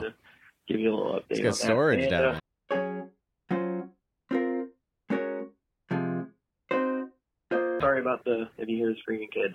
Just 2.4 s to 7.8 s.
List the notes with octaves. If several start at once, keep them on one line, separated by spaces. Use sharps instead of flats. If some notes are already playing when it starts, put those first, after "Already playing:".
F#3 C#4 G#4 C#5
F#3 C#4 F4 C5
C4 F4 A#4
G#3 C#4 F#4 A#4 C#5
C3 F3 G#3
C4 D#4 F#4 C5
A#3 F4 C5 D#5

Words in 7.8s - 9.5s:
Sorry about the if you hear the screaming kids.